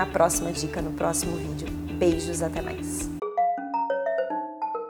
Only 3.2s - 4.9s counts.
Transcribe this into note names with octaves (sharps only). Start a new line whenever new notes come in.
G#4
F5
C#4
A#5
C#5
E5
C5
D#4
A5
A#4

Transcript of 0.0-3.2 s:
próxima dica, no próximo vídeo. Beijos, até mais.